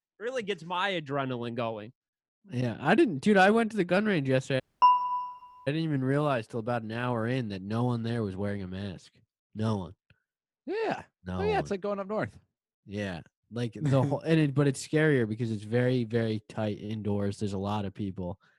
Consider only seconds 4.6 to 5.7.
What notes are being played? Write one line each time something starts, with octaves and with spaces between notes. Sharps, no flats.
B5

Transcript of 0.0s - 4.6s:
really gets my adrenaline going. yeah, I didn't, dude. I went to the gun range yesterday.